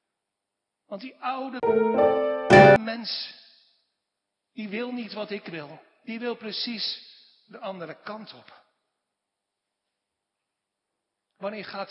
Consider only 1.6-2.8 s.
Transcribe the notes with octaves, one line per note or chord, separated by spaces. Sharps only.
A3 A#4
C4 A4 D5
C#3 G3 F#4 G4 D5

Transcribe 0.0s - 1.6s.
Want die oude